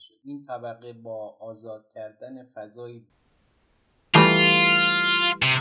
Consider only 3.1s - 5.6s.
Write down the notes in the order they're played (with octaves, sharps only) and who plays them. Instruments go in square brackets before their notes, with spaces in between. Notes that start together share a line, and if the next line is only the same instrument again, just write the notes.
[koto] E3 G3 A3 [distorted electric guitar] F4
[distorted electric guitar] C3